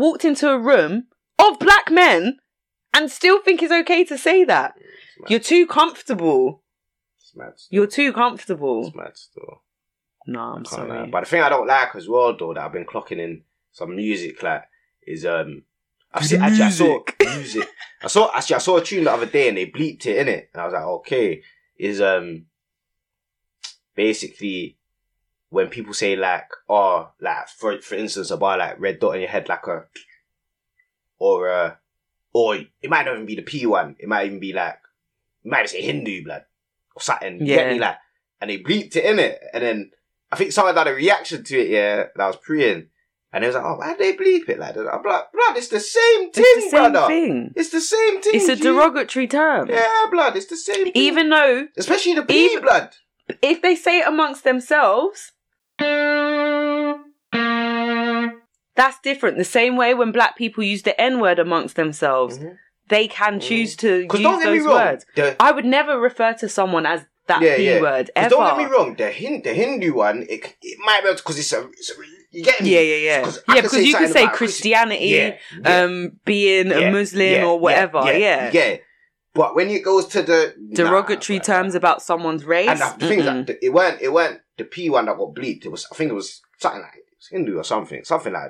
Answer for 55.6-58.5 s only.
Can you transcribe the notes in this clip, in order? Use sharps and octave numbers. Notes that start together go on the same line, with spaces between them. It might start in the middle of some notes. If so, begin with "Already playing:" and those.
D4
A#3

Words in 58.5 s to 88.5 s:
that's different. The same way when black people use the N word amongst themselves, Mhm. they can choose to use don't get me those wrong. words. The, I would never refer to someone as that yeah, P yeah. word ever. Don't get me wrong. The, Hin- the Hindu one, it, it might be because it's a, it's a. You get me? Yeah, yeah, yeah. Yeah, because you could something say Christianity, Yeah, yeah. um, being Yeah, a Muslim or whatever. Yeah. yeah. But when it goes to the Derogatory nah, terms about someone's race. and the things mm-mm. that it weren't it weren't the P one that got bleeped. It was I think it was something like it was Hindu or something, something like